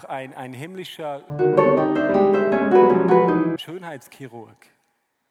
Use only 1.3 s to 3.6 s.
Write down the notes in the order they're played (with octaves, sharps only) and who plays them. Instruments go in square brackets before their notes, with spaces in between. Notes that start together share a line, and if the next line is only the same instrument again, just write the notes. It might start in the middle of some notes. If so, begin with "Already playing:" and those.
Already playing: [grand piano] D3
[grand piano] D#3 [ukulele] F#4
[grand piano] G3
[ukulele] A4 C#5
[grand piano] C4
[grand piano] D#4 [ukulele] G4
[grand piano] D4 [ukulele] C5 E5
[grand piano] G3
[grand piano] G#3 [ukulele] G4
[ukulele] C5 E5
[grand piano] A3 [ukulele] C#4
[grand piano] G#3
[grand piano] G3 [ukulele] F#4 B4
[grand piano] F#3
[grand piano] F3 [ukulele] C#4
[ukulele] F#4 B4
[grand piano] E3 [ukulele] D#4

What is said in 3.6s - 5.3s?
Schönheitschirurg